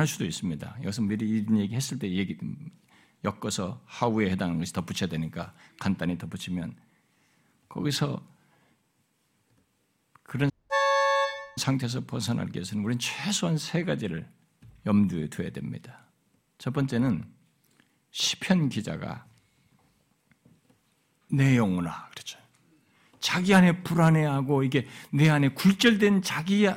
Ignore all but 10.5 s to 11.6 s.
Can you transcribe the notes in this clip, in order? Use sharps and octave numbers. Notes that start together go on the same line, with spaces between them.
C#5 A5